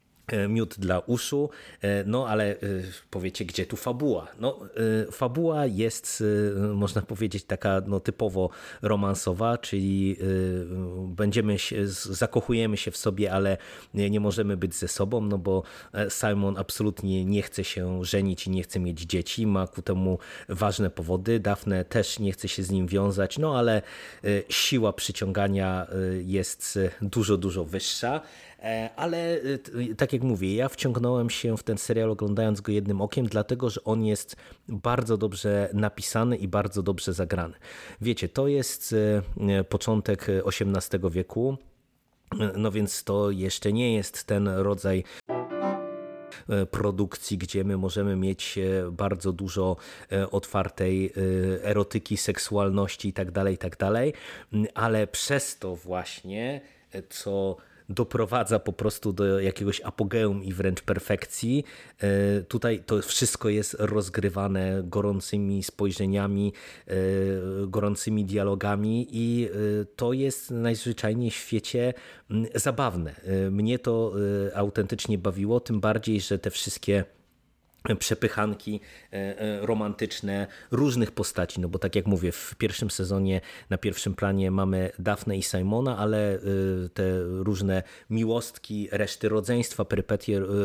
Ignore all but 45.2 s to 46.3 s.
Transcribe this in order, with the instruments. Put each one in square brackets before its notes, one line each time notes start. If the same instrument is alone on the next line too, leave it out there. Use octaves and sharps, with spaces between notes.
[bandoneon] B2 [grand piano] E4 G4
[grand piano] D4 F4
[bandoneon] G3 C4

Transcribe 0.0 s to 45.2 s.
miód dla uszu, e, no ale e, powiecie, gdzie tu fabuła? No, fabuła jest, można powiedzieć, taka no, typowo romansowa, czyli będziemy się, zakochujemy się w sobie, ale nie możemy być ze sobą, no bo Simon absolutnie nie chce się żenić i nie chce mieć dzieci, ma ku temu ważne powody, Daphne też nie chce się z nim wiązać, no ale siła przyciągania jest dużo, dużo wyższa, ale tak jak mówię, ja wciągnąłem się w ten serial oglądając go jednym okiem, dlatego że on jest bardzo dobrze napisany i bardzo dobrze zagrany. Wiecie, to jest e, początek XVIII wieku. No więc to jeszcze nie jest ten rodzaj